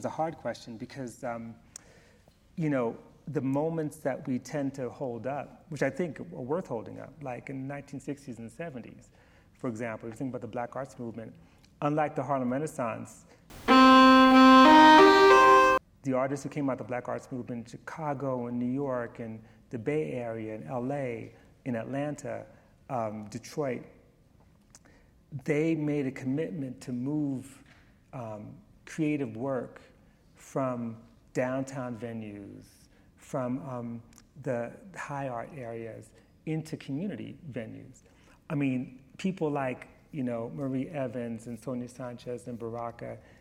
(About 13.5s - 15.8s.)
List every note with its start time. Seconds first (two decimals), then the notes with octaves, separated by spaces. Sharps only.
13.68 C4
14.33 C4
14.65 D#4
14.98 G4
15.30 C5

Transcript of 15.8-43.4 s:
the artists who came out of the Black Arts Movement in Chicago and New York and the Bay Area and LA, in Atlanta, um, Detroit, they made a commitment to move um, creative work from downtown venues, from um, the high art areas into community venues. I mean, people like you know Mari Evans and Sonia Sanchez and Baraka,